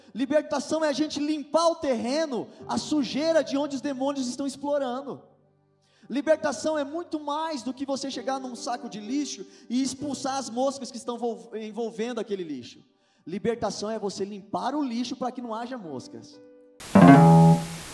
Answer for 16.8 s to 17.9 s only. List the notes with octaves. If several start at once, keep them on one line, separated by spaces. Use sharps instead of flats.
G2
F2
C#3
E2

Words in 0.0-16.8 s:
Libertação é a gente limpar o terreno, a sujeira de onde os demônios estão explorando. Libertação é muito mais do que você chegar num saco de lixo e expulsar as moscas que estão envolvendo aquele lixo. Libertação é você limpar o lixo para que não haja moscas.